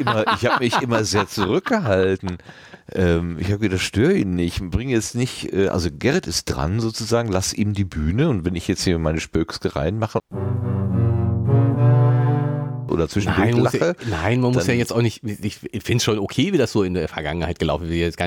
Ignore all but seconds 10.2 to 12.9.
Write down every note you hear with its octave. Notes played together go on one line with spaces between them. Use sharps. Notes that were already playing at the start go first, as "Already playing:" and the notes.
G2 B2
G2 B2
F#2 A#2
A#2 C#3
B2 D3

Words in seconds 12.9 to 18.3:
oder zwischendurch nein, lache. Ja, nein, man muss ja jetzt auch nicht, ich finde es schon okay, wie das so in der Vergangenheit gelaufen ist, will ich jetzt gar